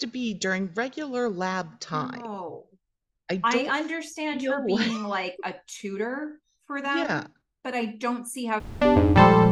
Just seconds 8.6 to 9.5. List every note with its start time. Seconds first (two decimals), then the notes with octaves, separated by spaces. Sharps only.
8.81 B3 D4 G4
8.96 F2 G#2 D4
9.16 A#2 F3 G3 G#3 A4 C5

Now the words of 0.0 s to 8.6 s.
to be during regular lab time. Oh. I I understand her being like a tutor for them, Yeah. but I don't see how